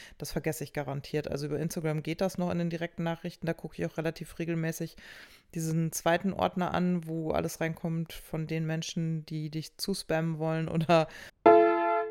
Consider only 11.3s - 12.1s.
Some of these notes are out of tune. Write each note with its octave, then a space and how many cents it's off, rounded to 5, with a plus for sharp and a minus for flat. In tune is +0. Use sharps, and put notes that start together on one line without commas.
F4 -40 A4 -25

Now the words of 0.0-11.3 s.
Das vergesse ich garantiert. Also über Instagram geht das noch in den direkten Nachrichten. Da gucke ich auch relativ regelmäßig diesen zweiten Ordner an, wo alles reinkommt von den Menschen, die dich zuspammen wollen oder